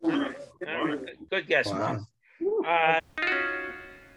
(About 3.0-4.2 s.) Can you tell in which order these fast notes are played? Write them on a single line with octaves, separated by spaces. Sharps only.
D#4 F4 F#4 C#4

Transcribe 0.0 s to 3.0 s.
All right, good- Good guess. Wow. Uh,